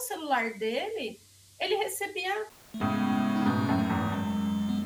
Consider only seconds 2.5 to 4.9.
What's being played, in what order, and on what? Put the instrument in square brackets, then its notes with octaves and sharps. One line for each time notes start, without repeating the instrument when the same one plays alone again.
[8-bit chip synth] A3
[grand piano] A2 C#3 [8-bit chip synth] G#3 B3
[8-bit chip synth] D#4
[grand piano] C#3
[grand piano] G#2 B2 [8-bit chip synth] A3 C#4
[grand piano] F#2 A2
[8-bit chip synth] A3
[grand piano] E2 G#2
[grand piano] F#2 [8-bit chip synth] G#3
[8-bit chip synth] B3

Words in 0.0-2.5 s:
celular dele, ele recebia